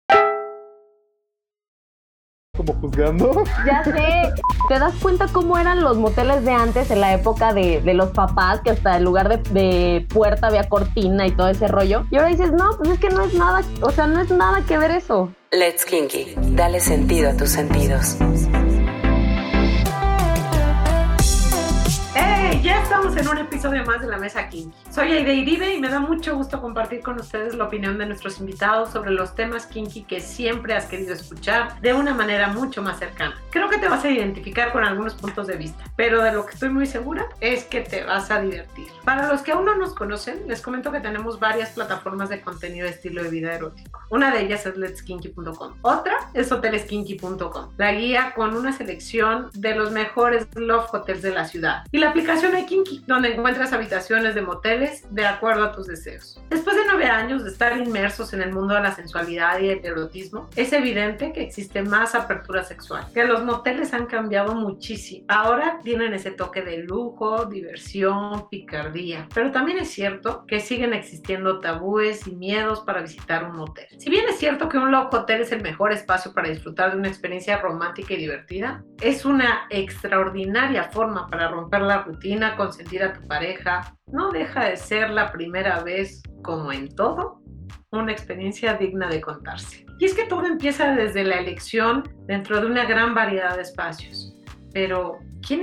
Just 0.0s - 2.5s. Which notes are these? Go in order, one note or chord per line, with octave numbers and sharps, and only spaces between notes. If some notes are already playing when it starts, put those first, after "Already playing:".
G#4 E5 G5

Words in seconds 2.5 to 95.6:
como juzgando. Ya sé, ¿te das cuenta cómo eran los moteles de antes en la época de, de los papás, que hasta en lugar de, de, puerta había cortina y todo ese rollo? Y ahora dices, no, pues es que no es nada, o sea, no es nada que ver eso. Let's Kinky, dale sentido a tus sentidos. Ya estamos en un episodio más de la Mesa Kinky. Soy Aide Iribe y me da mucho gusto compartir con ustedes la opinión de nuestros invitados sobre los temas kinky que siempre has querido escuchar de una manera mucho más cercana. Creo que te vas a identificar con algunos puntos de vista, pero de lo que estoy muy segura es que te vas a divertir. Para los que aún no nos conocen, les comento que tenemos varias plataformas de contenido de estilo de vida erótico. Una de ellas es letskinky.com. Otra es hoteleskinky.com, la guía con una selección de los mejores love hotels de la ciudad. Y la aplicación de Kinky, donde encuentras habitaciones de moteles de acuerdo a tus deseos. Después de nueve años de estar inmersos en el mundo de la sensualidad y el erotismo, es evidente que existe más apertura sexual, que los moteles han cambiado muchísimo. Ahora tienen ese toque de lujo, diversión, picardía, pero también es cierto que siguen existiendo tabúes y miedos para visitar un motel. Si bien es cierto que un love hotel es el mejor espacio para disfrutar de una experiencia romántica y divertida, es una extraordinaria forma para romper la rutina consentir a tu pareja, no deja de ser la primera vez, como en todo, una experiencia digna de contarse. Y es que todo empieza desde la elección dentro de una gran variedad de espacios. Pero, ¿quién